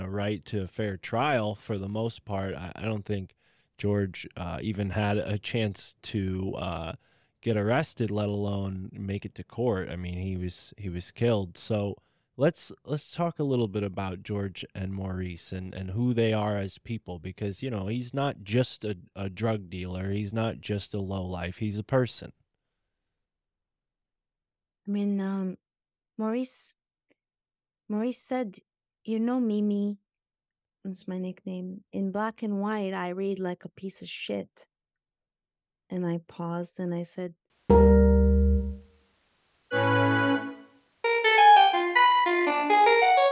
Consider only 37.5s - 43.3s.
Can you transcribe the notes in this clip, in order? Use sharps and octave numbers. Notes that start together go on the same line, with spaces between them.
D2 G3 A#4
A2 C#4 B4 F#6
A#4
A4
G#5
G5
F4
B5
F4
D4
G#4
A#4
F#5
C#5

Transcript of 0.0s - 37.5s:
a, right to a fair trial for the most part. I, I don't think george uh, even had a chance to uh, get arrested let alone make it to court. I mean he was he was killed. So let's let's talk a little bit about George and Maurice and and who they are as people because you know he's not just a, a drug dealer. He's not just a low life. He's a person. I mean um Maurice Maurice said you know Mimi that's my nickname. In black and white I read like a piece of shit. And I paused and I said